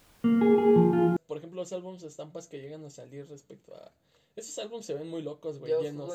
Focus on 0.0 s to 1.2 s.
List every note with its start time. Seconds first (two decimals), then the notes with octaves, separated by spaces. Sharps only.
0.24 A#3
0.41 G#4
0.58 G#4
0.76 F3
0.93 F4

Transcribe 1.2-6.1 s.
Por ejemplo, los álbumes de estampas que llegan a salir respecto a... Esos álbumes se ven muy locos, güey, Yo llenos.